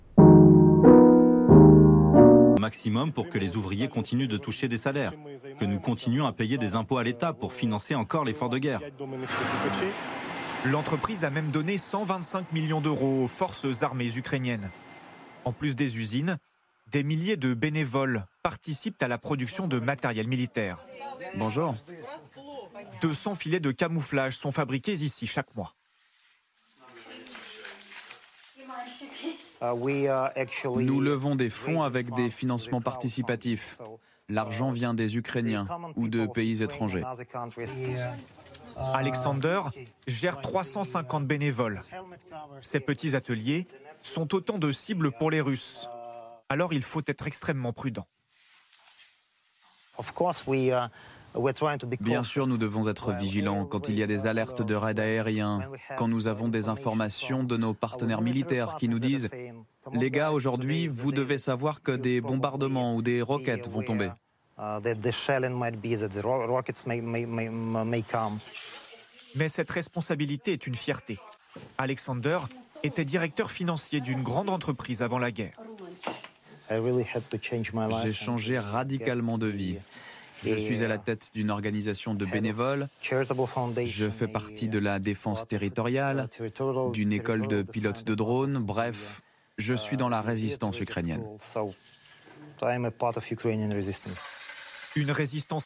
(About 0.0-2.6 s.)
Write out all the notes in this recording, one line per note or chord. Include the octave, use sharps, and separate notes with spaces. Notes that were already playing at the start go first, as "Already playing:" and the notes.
F2 D#3 G#3 D#4 F#4
F3 B3 D#4 A#4
D#2 D#3 G#3
B2 A#3 D4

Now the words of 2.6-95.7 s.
maximum pour que les ouvriers continuent de toucher des salaires, que nous continuions à payer des impôts à l'État pour financer encore l'effort de guerre. L'entreprise a même donné 125 millions d'euros aux forces armées ukrainiennes. En plus des usines, des milliers de bénévoles participent à la production de matériel militaire. Bonjour. 200 filets de camouflage sont fabriqués ici chaque mois. Nous levons des fonds avec des financements participatifs. L'argent vient des Ukrainiens ou de pays étrangers. Alexander gère 350 bénévoles. Ces petits ateliers sont autant de cibles pour les Russes alors il faut être extrêmement prudent. Bien sûr, nous devons être vigilants quand il y a des alertes de raids aériens, quand nous avons des informations de nos partenaires militaires qui nous disent⁇ Les gars, aujourd'hui, vous devez savoir que des bombardements ou des roquettes vont tomber. Mais cette responsabilité est une fierté. Alexander était directeur financier d'une grande entreprise avant la guerre. J'ai changé radicalement de vie. Je suis à la tête d'une organisation de bénévoles. Je fais partie de la défense territoriale, d'une école de pilotes de drones. Bref, je suis dans la résistance ukrainienne. Une résistance